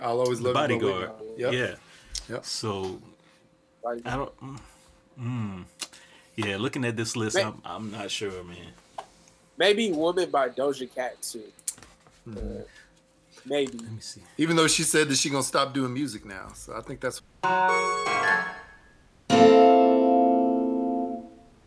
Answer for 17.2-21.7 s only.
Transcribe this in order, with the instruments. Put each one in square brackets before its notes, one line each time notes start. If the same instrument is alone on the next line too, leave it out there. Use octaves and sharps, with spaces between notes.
[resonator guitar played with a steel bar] F#3 [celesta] A#5 C6 F#6
[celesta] G#4 A#4 [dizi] C#6
[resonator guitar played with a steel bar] G#2 C3 A#3
[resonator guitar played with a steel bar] F#2 A3 [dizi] G#6 [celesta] A6
[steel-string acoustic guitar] A#3 C4 E4 F4 A4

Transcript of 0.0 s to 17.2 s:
I'll always love you, but bodyguard. wait. Yep. Yeah. Yep. So Body- I don't. Mm, mm. yeah, looking at this list, Ma- I'm, I'm not sure, man. Maybe "Woman" by Doja Cat too. Uh, maybe. Let me see. Even though she said that she gonna stop doing music now, so I think that's